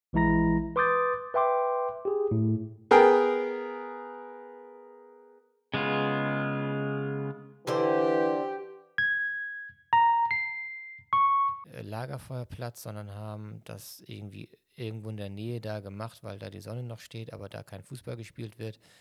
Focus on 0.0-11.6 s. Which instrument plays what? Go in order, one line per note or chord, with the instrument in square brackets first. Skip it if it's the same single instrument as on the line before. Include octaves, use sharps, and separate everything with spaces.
[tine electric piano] A#1 E3 G#3 E4 A#5 A#6
B4 C6 D6 D#6 G6 A6
B4 E5 G5 C6 D6
G4 G#4
A2
[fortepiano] B3 G#4 A#4 G5
[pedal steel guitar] C#3 G#3 B3 F4
[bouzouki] D3 C5 [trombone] E3 [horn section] G4
[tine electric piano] G#6
A#5
C7
C#6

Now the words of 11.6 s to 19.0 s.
Lagerfeuerplatz, sondern haben das irgendwie irgendwo in der Nähe da gemacht, weil da die Sonne noch steht, aber da kein Fußball gespielt wird.